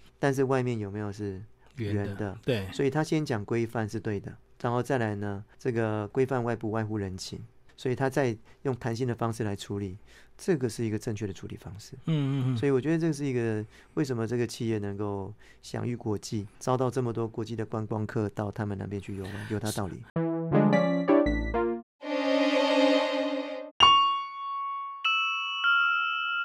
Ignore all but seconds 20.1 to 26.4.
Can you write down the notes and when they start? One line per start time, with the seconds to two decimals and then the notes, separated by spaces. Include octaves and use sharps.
20.16 E3
20.51 D3 F3 G3 G#3 D4
20.72 F3 C#4 D5 B6
21.08 D4 E4 G4 C#5 D5
21.26 A1 D4 B6
21.54 A#3 F4
22.04 C#4 D4 C5 D#5
23.80 C#6 F7
25.05 E6 E7 F#7
25.64 F6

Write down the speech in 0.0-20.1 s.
但是外面有没有是？圆的，对，所以他先讲规范是对的，然后再来呢，这个规范外不外乎人情，所以他再用弹性的方式来处理。这个是一个正确的处理方式。嗯嗯嗯。所以我觉得这是一个为什么这个企业能够享誉国际，招到这么多国际的观光客到他们那边去游玩，有它道理。